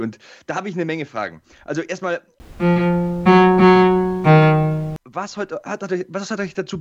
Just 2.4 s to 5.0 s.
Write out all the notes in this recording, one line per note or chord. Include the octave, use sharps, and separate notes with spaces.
F3
F#3
F#3
D#3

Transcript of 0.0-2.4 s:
und da habe ich eine Menge Fragen. Also erstmal,